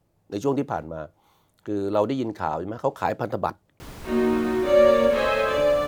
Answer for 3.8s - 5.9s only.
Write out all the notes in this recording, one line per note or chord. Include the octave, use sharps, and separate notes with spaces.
F#3 A#3 D#4 F4 F#4
A#3 C#4 F#4 A#4 C#5 D5
A4 C5 C#5 D#5 E5 G#5
D3 D5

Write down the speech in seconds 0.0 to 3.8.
ในช่วงที่ผ่านมาคือเราได้ยินข่าวใช่ไหมเขาขายพันธบัตร